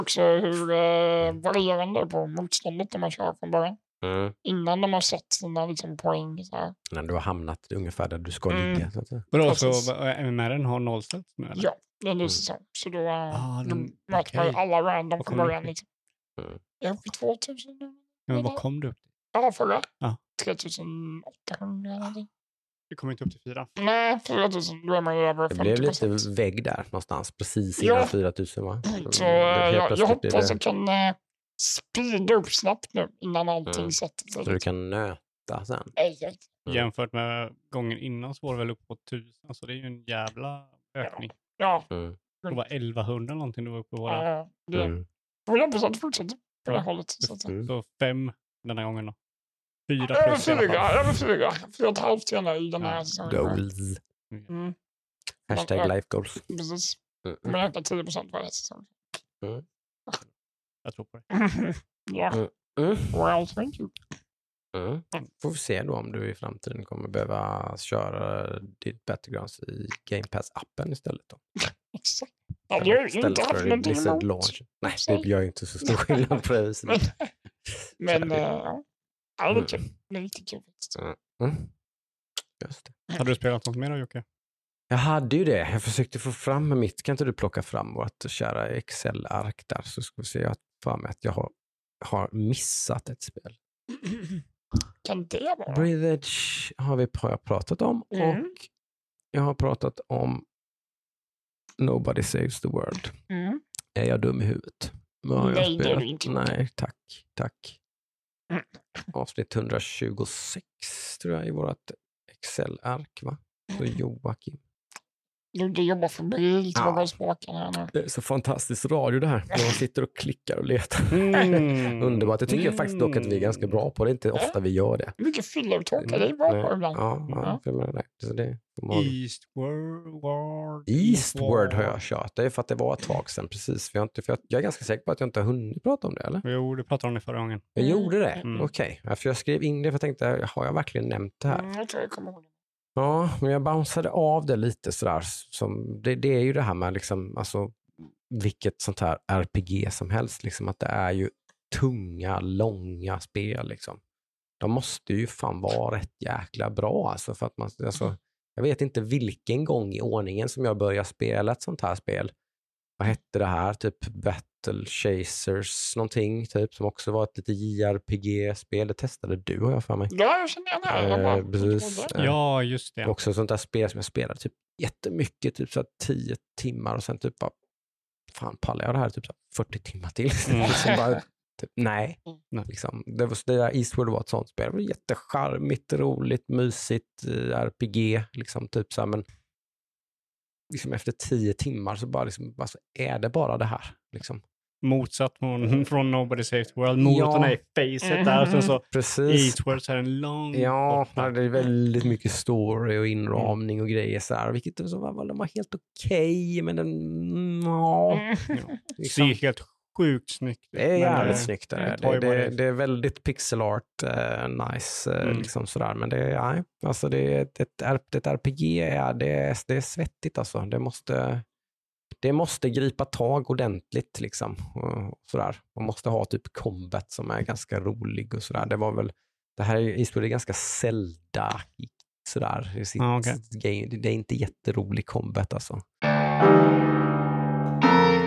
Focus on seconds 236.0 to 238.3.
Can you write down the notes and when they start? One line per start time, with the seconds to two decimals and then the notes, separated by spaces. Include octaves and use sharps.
236.03 D2 D5
236.40 E3 G3 D#4
237.83 F2 A#4